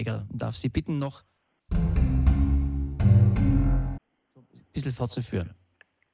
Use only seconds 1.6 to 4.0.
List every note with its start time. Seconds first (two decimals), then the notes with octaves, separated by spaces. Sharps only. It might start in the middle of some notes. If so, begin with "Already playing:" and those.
1.71 F2 E3
1.96 C2
2.26 C#2
3.00 G2 A#2
3.36 F1 C#4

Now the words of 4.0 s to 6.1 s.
ein bisschen fortzuführen.